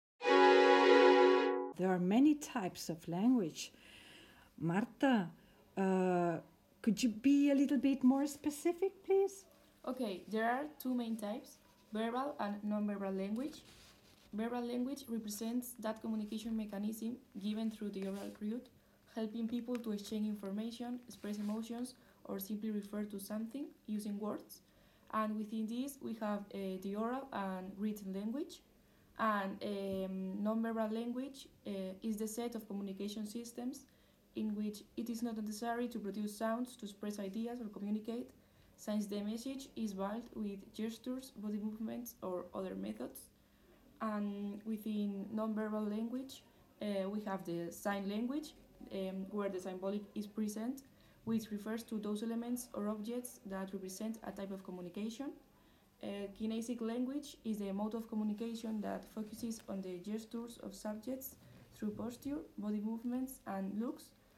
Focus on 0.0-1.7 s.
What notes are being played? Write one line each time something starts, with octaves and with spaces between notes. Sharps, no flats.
C#4 F#4 G#4 A#4 B4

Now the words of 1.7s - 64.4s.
There are many types of language. Marta, uh, could you be a little bit more specific, please? Okay, there are two main types verbal and non-verbal language. Verbal language represents that communication mechanism given through the oral route, helping people to exchange information, express emotions, or simply refer to something using words. And within this, we have uh, the oral and written language. And um, nonverbal language uh, is the set of communication systems in which it is not necessary to produce sounds to express ideas or communicate, since the message is veiled with gestures, body movements, or other methods. And within nonverbal language, uh, we have the sign language, um, where the symbolic is present, which refers to those elements or objects that represent a type of communication. Uh, kinesic language is the mode of communication that focuses on the gestures of subjects through posture, body movements, and looks.